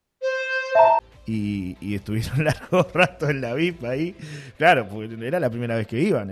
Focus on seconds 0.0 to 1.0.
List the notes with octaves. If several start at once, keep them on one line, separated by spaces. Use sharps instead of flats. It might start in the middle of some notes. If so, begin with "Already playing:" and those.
C5
E5 A5 A#5